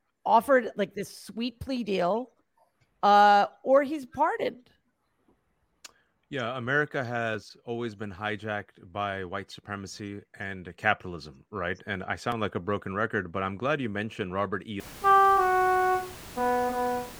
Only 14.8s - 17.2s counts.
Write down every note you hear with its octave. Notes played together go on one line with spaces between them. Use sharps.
G4
F#4
B3
B3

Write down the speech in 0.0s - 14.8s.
offered like this sweet plea deal, uh, or he's pardoned. Yeah, America has always been hijacked by white supremacy and capitalism, right? And I sound like a broken record, but I'm glad you mentioned Robert E.